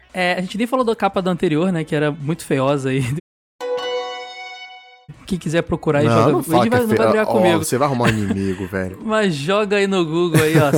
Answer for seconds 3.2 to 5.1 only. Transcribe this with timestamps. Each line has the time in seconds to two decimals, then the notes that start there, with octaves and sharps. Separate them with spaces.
3.60 C#4 F#4 B4
3.78 F#4 B4 F#5